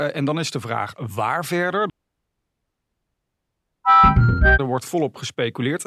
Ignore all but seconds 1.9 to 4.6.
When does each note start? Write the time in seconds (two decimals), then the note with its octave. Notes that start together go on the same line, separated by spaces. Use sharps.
3.85 G5 B5 E6
4.04 D#3 G#3
4.16 A#2 F6
4.28 F2
4.41 B1 G4 D#5 G6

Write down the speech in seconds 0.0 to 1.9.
eh, en dan is de vraag waar verder.